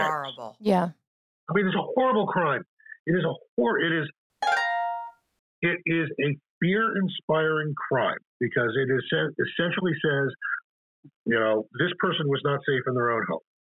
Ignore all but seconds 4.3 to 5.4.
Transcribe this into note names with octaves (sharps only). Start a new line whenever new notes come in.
F5 G5 G#5 A#5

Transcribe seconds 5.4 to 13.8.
It is a fear-inspiring crime because it is essentially says, you know, this person was not safe in their own home.